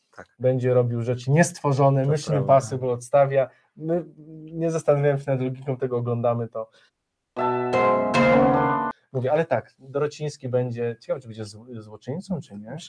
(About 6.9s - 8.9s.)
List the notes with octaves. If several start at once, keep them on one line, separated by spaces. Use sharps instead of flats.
B2 E5 A5
F#2 G#3 C5
D#2 C#3 C5
A#3 B3 C#4
D4 C6